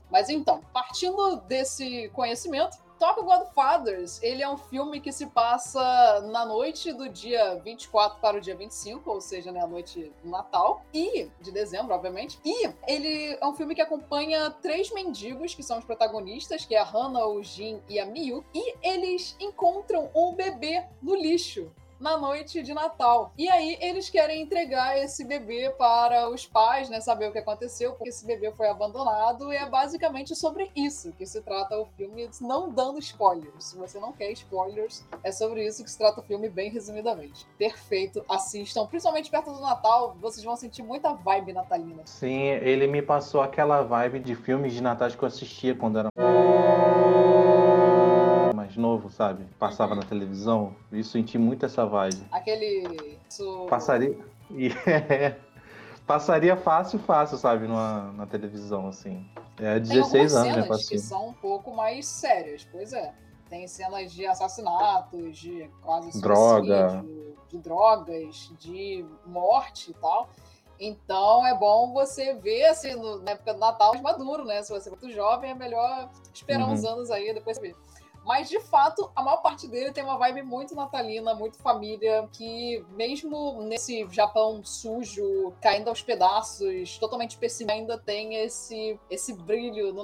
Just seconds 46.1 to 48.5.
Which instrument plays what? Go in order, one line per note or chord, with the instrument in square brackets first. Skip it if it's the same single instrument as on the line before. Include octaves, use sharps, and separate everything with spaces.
[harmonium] B2 F3 F#3 B3 B4 D#5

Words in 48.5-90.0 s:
mais novo, sabe? Passava Uhum. na televisão. E senti muito essa vibe. Aquele isso- Passaria. E passaria fácil, fácil, sabe? Numa, na televisão, assim. É Tem 16 algumas anos já cenas passei. que são um pouco mais sérias, pois é. Tem cenas de assassinatos, de quase Droga. suicídio, de drogas, de morte e tal. Então é bom você ver assim, no- na época do Natal mais maduro, né? Se você é muito jovem, é melhor esperar Uhum. uns anos aí depois ver. Mas de fato, a maior parte dele tem uma vibe muito natalina, muito família, que mesmo nesse Japão sujo, caindo aos pedaços, totalmente pessimista, ainda tem esse, esse brilho no